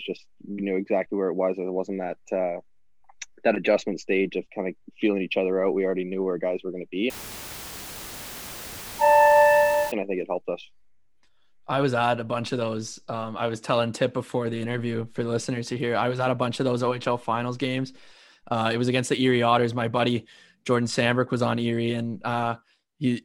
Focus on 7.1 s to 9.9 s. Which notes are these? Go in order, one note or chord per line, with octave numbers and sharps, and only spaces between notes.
D5 A5 A#5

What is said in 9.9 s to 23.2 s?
and I think it helped us. I was at a bunch of those. Um, I was telling Tip before the interview for the listeners to hear. I was at a bunch of those OHL finals games. Uh, it was against the Erie Otters. My buddy Jordan Sambrook was on Erie, and uh, he,